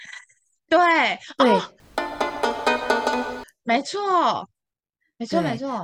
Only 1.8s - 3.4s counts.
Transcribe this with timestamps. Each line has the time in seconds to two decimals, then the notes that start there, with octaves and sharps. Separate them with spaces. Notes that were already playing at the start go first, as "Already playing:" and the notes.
1.98 D4 F4
2.21 D4 F4
2.43 A#3 D4
2.67 B3 D#4
2.90 A#3 D4
3.07 D4
3.13 B3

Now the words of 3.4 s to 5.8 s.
没错，没错没错。